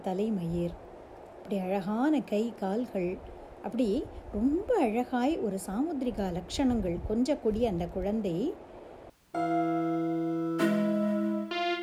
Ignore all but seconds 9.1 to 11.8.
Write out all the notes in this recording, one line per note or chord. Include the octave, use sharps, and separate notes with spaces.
E3 F5
G#3 E4
F4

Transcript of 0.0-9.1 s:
தலைமயிர் அப்படி அழகான கை கால்கள். அப்படி ரொம்ப அழகாய் ஒரு சாமுத்திரிகா லட்சணங்கள் கொஞ்சக்கூடிய அந்த குழந்தை